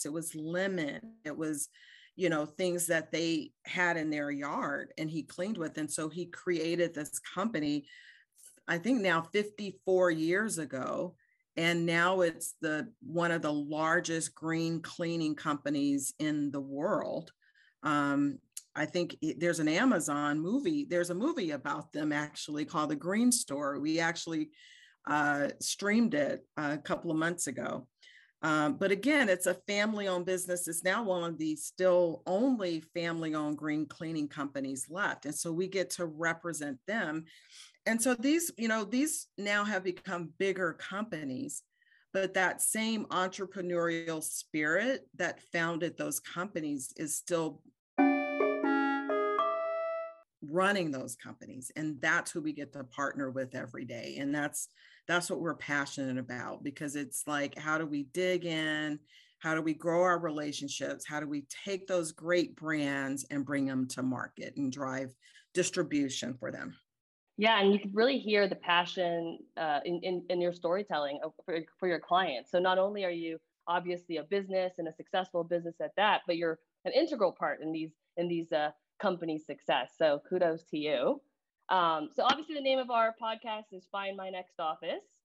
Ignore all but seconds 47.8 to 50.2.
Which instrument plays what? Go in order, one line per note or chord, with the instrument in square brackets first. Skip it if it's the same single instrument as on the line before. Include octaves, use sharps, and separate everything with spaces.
[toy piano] C#4 F4 F#5 [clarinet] D5
[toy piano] G#4 D#5
[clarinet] C#4 [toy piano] E4
[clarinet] G#4 [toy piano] D#5
[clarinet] E5 [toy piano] D6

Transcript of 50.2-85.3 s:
running those companies. And that's who we get to partner with every day. And that's that's what we're passionate about because it's like, how do we dig in? How do we grow our relationships? How do we take those great brands and bring them to market and drive distribution for them? Yeah, and you can really hear the passion uh, in, in, in your storytelling for, for your clients. So not only are you obviously a business and a successful business at that, but you're an integral part in these in these uh, companies' success. So kudos to you. Um, so obviously the name of our podcast is Find My Next Office.